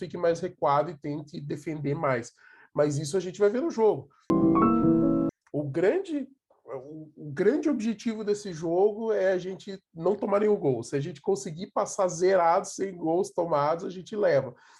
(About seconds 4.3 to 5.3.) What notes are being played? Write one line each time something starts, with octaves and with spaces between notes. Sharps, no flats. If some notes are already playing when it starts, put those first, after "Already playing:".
Already playing: E3 G3 C#4 C6
E3
C#6
A#3 E6
E3
C#4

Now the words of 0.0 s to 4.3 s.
fique mais recuado e tente defender mais mas isso a gente vai ver no jogo.